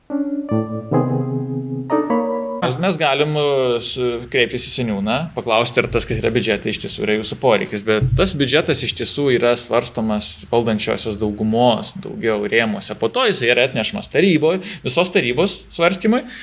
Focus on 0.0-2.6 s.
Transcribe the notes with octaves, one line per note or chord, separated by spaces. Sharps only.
C#4 D4
A2 D5
C3 D#3 B3 C4 G#4
D4 D#4 A4 D5 D#5 A#5
A#3 C#5 B5